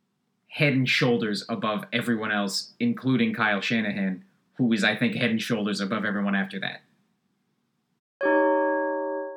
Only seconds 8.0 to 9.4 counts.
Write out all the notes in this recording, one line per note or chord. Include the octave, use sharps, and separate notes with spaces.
D#4 G4 C#5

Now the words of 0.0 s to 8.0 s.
head and shoulders above everyone else, including Kyle Shanahan, who is, I think, head and shoulders above everyone after that.